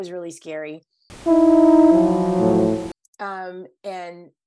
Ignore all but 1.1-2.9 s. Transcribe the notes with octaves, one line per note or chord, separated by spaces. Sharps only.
D#4 E4
F3 F#3
A2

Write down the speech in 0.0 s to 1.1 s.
was really scary.